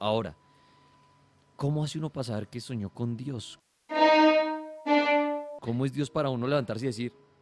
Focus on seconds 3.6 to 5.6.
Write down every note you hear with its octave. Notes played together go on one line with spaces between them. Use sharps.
D#4
D4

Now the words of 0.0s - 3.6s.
Ahora, ¿Cómo hace uno pasar que soñó con Dios?